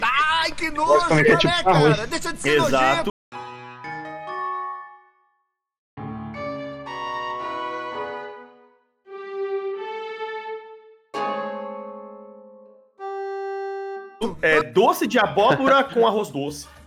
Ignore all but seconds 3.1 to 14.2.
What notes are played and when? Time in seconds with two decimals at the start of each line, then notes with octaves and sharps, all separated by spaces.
3.32 B2 G#5 B5
3.84 D#3 G#5 A6 C#7
4.05 D#5
4.27 F#4 C#6 D6 A6
5.97 D2 A2
6.34 C#2 D5 C#7
6.86 B2 A#5 B5 C#6
7.40 E4 B4
7.91 B3 G#4 D5 A#5
9.09 G4
9.79 A4
11.14 G#3 A3 C4 G#4 C#5
12.99 G4